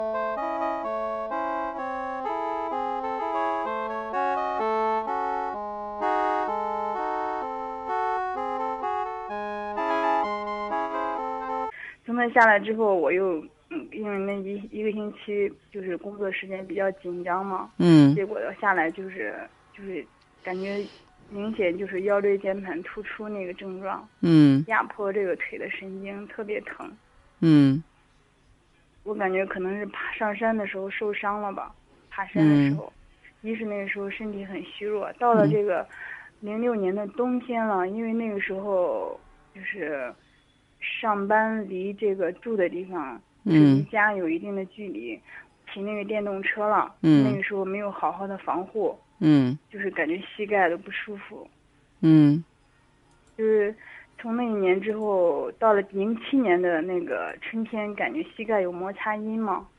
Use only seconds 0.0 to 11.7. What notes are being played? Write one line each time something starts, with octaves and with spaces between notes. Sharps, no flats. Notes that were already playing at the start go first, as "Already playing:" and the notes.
Already playing: A3
C5
C#4 D#5
E4
D#5
A3 C#5
C#4 E4 C5
C4 C#5
E4 G#4 A4
C4 G#4
A4
E4 G#4
C#5
A3 C5
C#5
C#4 F#4 C#5
D#5
A3 A4
C#4 F#4 A4
G#3
D#4 F#4 G#4
G#3 A4
D#4 F#4
C4
F#4
C4 G#4
A4
F#4 G#4
A4
G#3 G#5
C#4 E4 G#4 A5
G#5
A5
G#3 C6
C6
C#4 E4 G#4 C#5
C5
C4 A4
C5
A4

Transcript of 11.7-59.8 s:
从那下来之后，我又嗯，因为那一一个星期就是工作时间比较紧张嘛。嗯。结果下来就是就是感觉。明显就是腰椎间盘突出那个症状，嗯，压迫这个腿的神经特别疼，嗯，我感觉可能是爬上山的时候受伤了吧，爬山的时候，一是那个时候身体很虚弱，到了这个零六年的冬天了，因为那个时候就是上班离这个住的地方离家有一定的距离，骑那个电动车了，那个时候没有好好的防护。嗯，就是感觉膝盖都不舒服。嗯，就是从那一年之后，到了零七年的那个春天，感觉膝盖有摩擦音嘛。